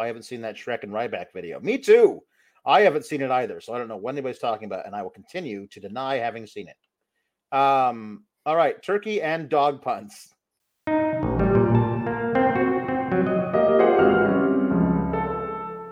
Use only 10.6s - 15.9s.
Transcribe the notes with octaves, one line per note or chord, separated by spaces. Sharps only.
D#4
A1
G3
A#2
A5
A#3
C4
F#4
C4
F#3
D#5
A#3 G4 D#5
F4 G4 G#4 C5 F#5
G#1 E3 F#4 F6
G3 C4 C#4
C#2 F3
A4